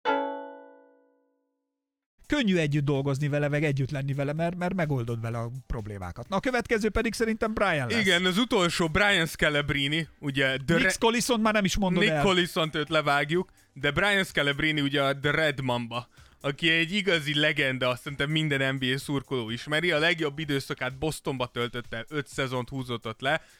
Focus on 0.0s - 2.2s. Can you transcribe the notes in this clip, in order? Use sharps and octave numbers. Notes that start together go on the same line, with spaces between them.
C#4 E4 A4 B4